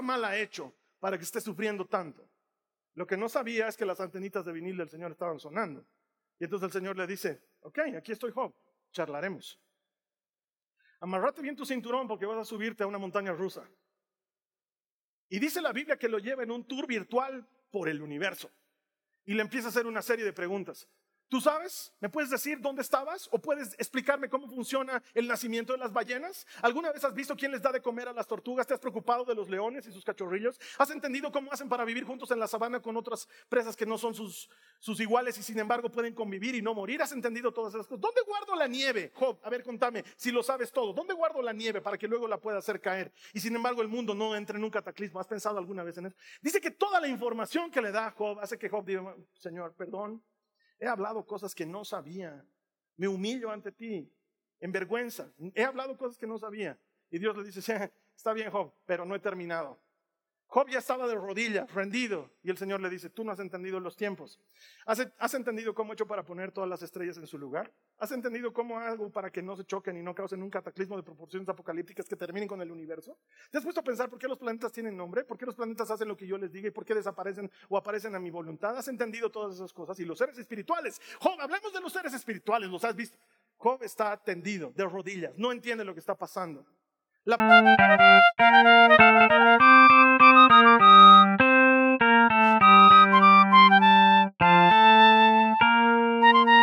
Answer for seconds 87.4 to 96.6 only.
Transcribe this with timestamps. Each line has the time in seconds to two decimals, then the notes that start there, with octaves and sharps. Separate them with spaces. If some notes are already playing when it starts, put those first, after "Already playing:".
Already playing: A3 A4
87.49 F5
87.65 G5
87.79 G3 G4 F5
87.88 D#5
87.97 G3 G4 F5
88.39 A#3 A#4 F5
88.52 G5
88.64 F5
88.89 D#5
88.99 A3 A4 F5
89.14 F5
89.21 A4
89.29 A#3 A#4 D#5
89.40 G5
89.45 F5
89.60 C4 C5 D6
89.90 C4 C5
90.20 C4 C5 D6
90.35 D#6
90.50 A#3 A#4 D#6
90.65 D6
90.80 G3 G4 D#6
91.40 C4 C5
92.01 A#3 A#4
92.30 A3 A4
92.61 G3 G4 D#6
92.90 G3 G4
93.12 C6
93.21 D6
93.52 C6
93.70 G5
93.81 A5
94.41 F3 F4 A5
94.71 A3 A4
95.61 A#3 A#4
96.22 A#5
96.34 C6
96.46 A#5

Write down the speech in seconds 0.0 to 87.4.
mala ha hecho para que esté sufriendo tanto. Lo que no sabía es que las antenitas de vinil del Señor estaban sonando. Y entonces el Señor le dice, ok, aquí estoy Job, charlaremos. Amarrate bien tu cinturón porque vas a subirte a una montaña rusa. Y dice la Biblia que lo lleva en un tour virtual por el universo. Y le empieza a hacer una serie de preguntas. ¿Tú sabes? ¿Me puedes decir dónde estabas? ¿O puedes explicarme cómo funciona el nacimiento de las ballenas? ¿Alguna vez has visto quién les da de comer a las tortugas? ¿Te has preocupado de los leones y sus cachorrillos? ¿Has entendido cómo hacen para vivir juntos en la sabana con otras presas que no son sus, iguales y sin embargo pueden convivir y no morir? ¿Has entendido todas esas cosas? ¿Dónde guardo la nieve? Job, a ver, contame, si lo sabes todo. ¿Dónde guardo la nieve para que luego la pueda hacer caer? Y sin embargo el mundo no entre en un cataclismo. ¿Has pensado alguna vez en eso? Dice que toda la información que le da Job hace que Job diga, Señor, perdón, He hablado cosas que no sabía. Me humillo ante ti, en vergüenza. He hablado cosas que no sabía. Y Dios le dice, está bien Job, pero no he terminado. Job ya estaba de rodillas, rendido, y el Señor le dice, tú no has entendido los tiempos. ¿Has, entendido cómo he hecho para poner todas las estrellas en su lugar? ¿Has entendido cómo hago para que no se choquen y no causen un cataclismo de proporciones apocalípticas que terminen con el universo? ¿Te has puesto a pensar por qué los planetas tienen nombre? ¿Por qué los planetas hacen lo que yo les diga y por qué desaparecen o aparecen a mi voluntad? ¿Has entendido todas esas cosas? Y los seres espirituales. Job, hablemos de los seres espirituales, ¿los has visto? Job está tendido, de rodillas, no entiende lo que está pasando. La